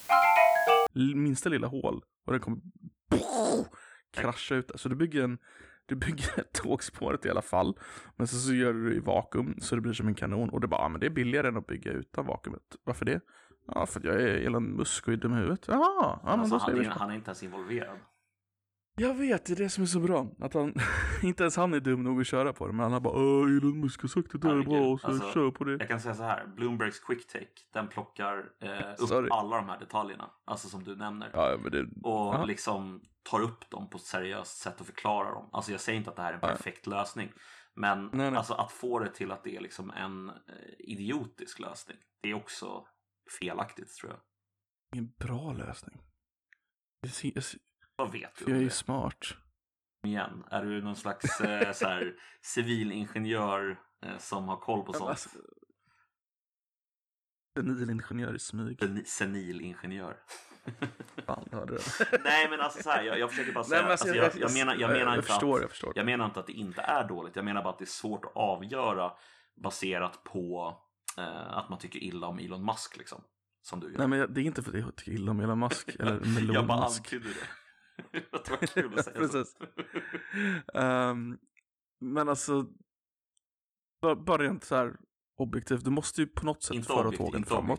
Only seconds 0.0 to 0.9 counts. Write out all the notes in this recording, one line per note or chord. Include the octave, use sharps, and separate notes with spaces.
F5 G5 G#5 C6 E6 F6
A5 C7 D7
E5 F5 B5 A#6 C#7 D#7
G#6
A#4 F#5 G5 D6 E7 F#7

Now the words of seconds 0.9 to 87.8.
Minsta lilla hål och den kommer krascha ut. Så du bygger en, du bygger ett tågspåret i alla fall. Men så, så gör du det i vakuum så det blir som en kanon. Och det bara, ja, men det är billigare än att bygga utan vakuumet. Varför det? Ja, för att jag är Elon Musk och är dum i huvudet. Jaha, ja, men Alltså, då han, är, han är inte ens involverad. Jag vet, det är det som är så bra. Att han, inte ens han är dum nog att köra på det. Men han har bara, Åh, Elon Musk har sagt att det där är bra, så alltså, kör på det. Jag kan säga så här, Bloombergs quicktake, den plockar eh, upp Sorry. alla de här detaljerna, alltså som du nämner. Ja, det, Och Ja. liksom tar upp dem på ett seriöst sätt och förklarar dem. Alltså jag säger inte att det här är en perfekt lösning. Men Nej, nej. Alltså, att få det till att det är liksom en eh, idiotisk lösning, det är också felaktigt tror jag. ingen bra lösning. Jag jag Vad vet du Jag är ju smart. Igen? Är du någon slags eh, så här, civilingenjör eh, som har koll på sånt? alltså, Senilingenjör i smyg. Sen- Senilingenjör. Fan, du hörde det. Nej men alltså så här, jag, jag försöker bara säga, men alltså, jag, jag, menar, jag, menar jag inte förstår, att, jag förstår. jag menar inte att det inte är dåligt, jag menar bara att det är svårt att avgöra baserat på eh, att man tycker illa om Elon Musk liksom. Som du gör. Nej men jag- det är inte för att jag tycker illa om Elon Musk eller Melon jag bara Musk. antydde det. det var kul att säga Precis. så. Ehm, men alltså, bara, rent så här objektivt, du måste ju på något sätt Inte föra objektivt, tågen inte framåt.